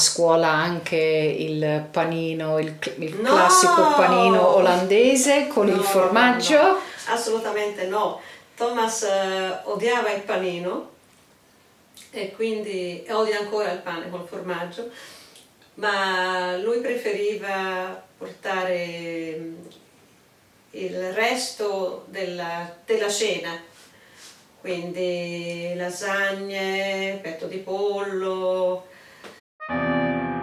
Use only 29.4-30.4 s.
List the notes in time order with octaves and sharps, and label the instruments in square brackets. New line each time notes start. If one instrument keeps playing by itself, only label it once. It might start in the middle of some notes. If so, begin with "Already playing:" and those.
[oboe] D#5
[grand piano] E2 C3 F3 [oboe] D5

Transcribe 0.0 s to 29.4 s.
scuola anche il panino, il, il No! classico panino olandese con No, il formaggio. no, assolutamente no. Thomas eh, odiava il panino e quindi e odia ancora il pane col formaggio, ma lui preferiva portare il resto della, della cena, quindi lasagne, petto di pollo,